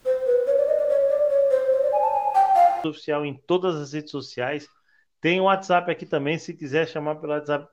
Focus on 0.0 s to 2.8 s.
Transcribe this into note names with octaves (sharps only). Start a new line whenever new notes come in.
C5
B4
C#5
D5
D#5
D5
C#5
D5
C#5
C5
C#5
D5
G#5
A5
G#5
G5
F5